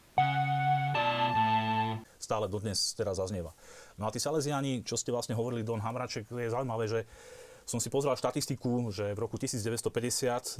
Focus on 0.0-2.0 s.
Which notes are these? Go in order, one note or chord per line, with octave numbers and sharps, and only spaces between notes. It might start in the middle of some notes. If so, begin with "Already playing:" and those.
C#3 F#5
B2 D5 A5
A2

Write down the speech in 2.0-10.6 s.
stále dodnes teraz zaznieva. No a tí Salesiani, čo ste vlastne hovorili, Don Hamraček, je zaujímavé, že som si pozrel štatistiku, že v roku 1950